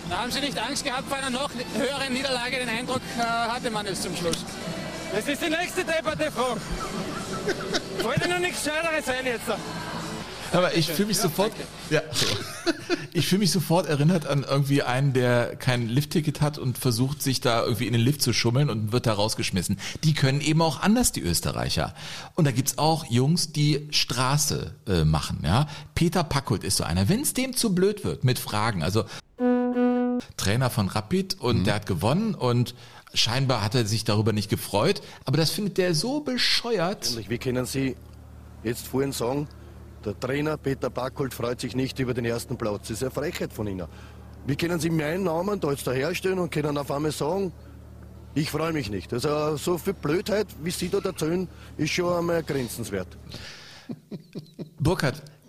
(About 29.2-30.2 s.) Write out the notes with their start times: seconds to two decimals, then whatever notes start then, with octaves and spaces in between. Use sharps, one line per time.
29.40 B3
29.74 B3